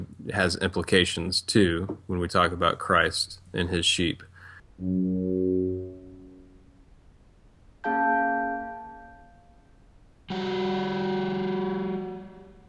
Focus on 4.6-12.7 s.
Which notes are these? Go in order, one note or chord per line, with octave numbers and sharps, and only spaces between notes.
F#2
A#3 C#4 G#4 F5 A5 G6
G3 F#4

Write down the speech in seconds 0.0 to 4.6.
has implications too when we talk about Christ and his sheep.